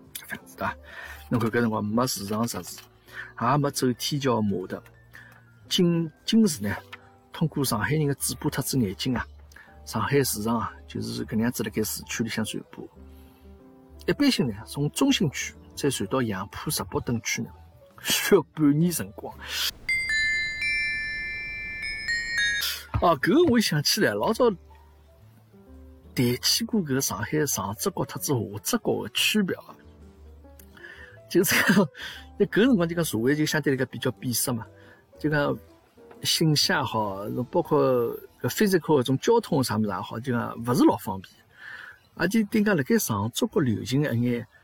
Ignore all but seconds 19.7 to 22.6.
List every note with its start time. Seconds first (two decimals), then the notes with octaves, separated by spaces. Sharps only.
19.89 C7
20.09 A6
20.62 D7
21.83 C#7
22.08 A#6
22.38 G#6